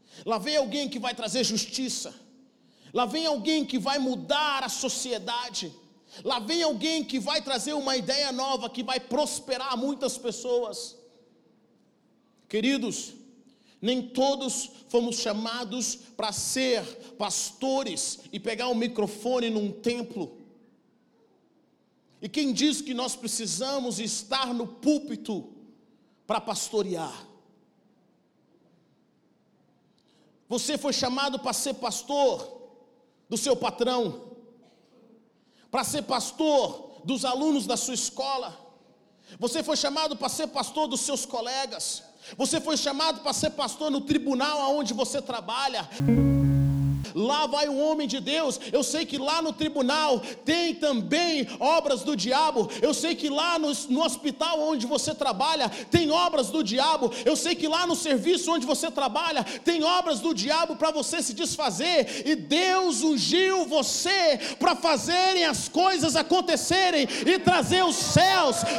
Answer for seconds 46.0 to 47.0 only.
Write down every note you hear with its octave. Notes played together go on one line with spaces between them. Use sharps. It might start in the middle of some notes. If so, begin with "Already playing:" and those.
Already playing: C#3
A#3
C#2 C#4
C#3
C#2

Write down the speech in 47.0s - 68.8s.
Lá vai um homem de Deus. Eu sei que lá no tribunal tem também obras do diabo. Eu sei que lá no, no hospital onde você trabalha tem obras do diabo. Eu sei que lá no serviço onde você trabalha tem obras do diabo para você se desfazer. E Deus ungiu você para fazerem as coisas acontecerem e trazer os céus